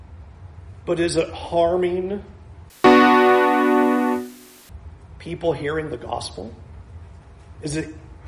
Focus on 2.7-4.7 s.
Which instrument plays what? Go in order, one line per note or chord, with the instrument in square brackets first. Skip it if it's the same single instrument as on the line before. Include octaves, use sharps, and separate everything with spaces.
[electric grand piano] B3 D4 F#4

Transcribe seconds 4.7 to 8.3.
people hearing the gospel? Is it